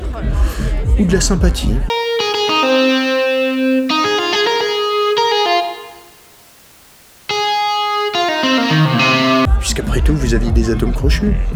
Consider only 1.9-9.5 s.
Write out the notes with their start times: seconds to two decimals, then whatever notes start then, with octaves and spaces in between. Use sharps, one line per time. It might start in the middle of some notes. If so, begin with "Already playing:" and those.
Already playing: A#4
2.20 G#4
2.35 G#4
2.49 D#4
2.63 C4
3.91 D#4
4.05 G#4
4.19 F4
4.33 G#4
4.47 A#4
4.61 G#4
5.18 A#4
5.32 G#4
5.46 F4
7.30 G#4
8.15 F4
8.29 D#4
8.43 C4
8.58 A#3
8.71 D#3
8.86 C3
8.94 A#2
8.99 C3